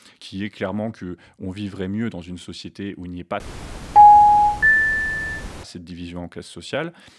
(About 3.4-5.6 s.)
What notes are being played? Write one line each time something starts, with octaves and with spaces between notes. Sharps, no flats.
G#5
A6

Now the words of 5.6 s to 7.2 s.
cette division en classes sociales.